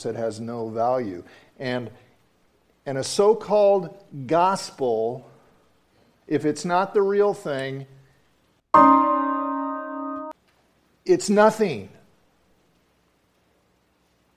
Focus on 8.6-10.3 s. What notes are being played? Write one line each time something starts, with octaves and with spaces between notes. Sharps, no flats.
C#4 D#4 D5 C6